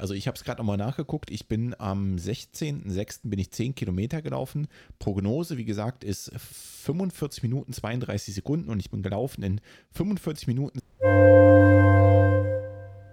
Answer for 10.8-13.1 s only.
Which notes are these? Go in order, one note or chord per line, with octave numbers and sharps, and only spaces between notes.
G2 C5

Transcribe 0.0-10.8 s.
Also ich habe es gerade nochmal nachgeguckt. Ich bin am 16.06. bin ich 10 Kilometer gelaufen. Prognose, wie gesagt, ist 45 Minuten 32 Sekunden und ich bin gelaufen in 45 Minuten